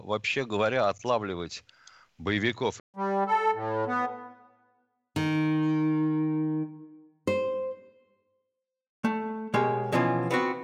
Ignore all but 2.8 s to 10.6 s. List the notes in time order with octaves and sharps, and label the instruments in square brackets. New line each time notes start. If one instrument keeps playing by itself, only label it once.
[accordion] G3
A4
A2
B3
[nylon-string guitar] D#3
C5
[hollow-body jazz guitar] A3
B2 G#3 G4 A#4 C#5
B2 E3 F3 C#4 F4
B3 C4 F#4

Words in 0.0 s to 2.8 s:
вообще говоря, отлавливать боевиков